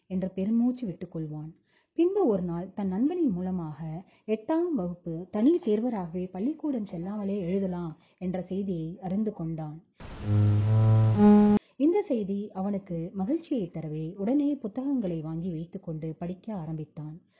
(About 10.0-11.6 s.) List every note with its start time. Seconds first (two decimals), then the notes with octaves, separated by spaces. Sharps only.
10.23 G#2
10.65 A2
11.19 G#3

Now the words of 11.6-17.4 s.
இந்த செய்தி அவனுக்கு மகிழ்ச்சியை தரவே உடனே புத்தகங்களை வாங்கி வைத்துக்கொண்டு படிக்க ஆரம்பித்தான்.